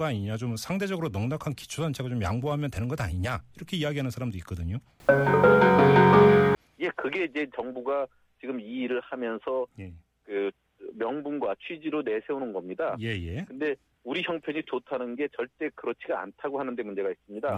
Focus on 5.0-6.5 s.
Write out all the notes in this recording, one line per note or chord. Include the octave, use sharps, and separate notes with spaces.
C#3 C#5
F#2
A4
G#3 B4
F#2
C#3 A4
F#2
G#3 G#4